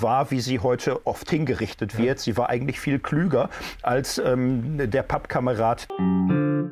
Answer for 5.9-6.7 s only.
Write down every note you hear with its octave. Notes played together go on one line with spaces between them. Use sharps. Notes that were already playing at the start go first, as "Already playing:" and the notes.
Already playing: G4
F#2
D3 F3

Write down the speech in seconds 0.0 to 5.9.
war, wie sie heute oft hingerichtet wird. Ja. Sie war eigentlich viel klüger als ähm, der Pappkamerad,